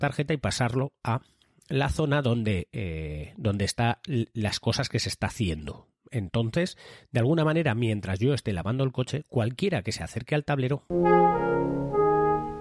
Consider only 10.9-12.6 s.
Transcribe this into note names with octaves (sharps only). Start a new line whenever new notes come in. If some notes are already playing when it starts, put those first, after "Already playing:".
Already playing: F2 F3
G#4
C#2 C#3 F3 A#4
D#2 D#3 G#4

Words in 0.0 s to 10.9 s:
tarjeta y pasarlo a la zona donde, eh, donde están las cosas que se está haciendo. Entonces, de alguna manera, mientras yo esté lavando el coche, cualquiera que se acerque al tablero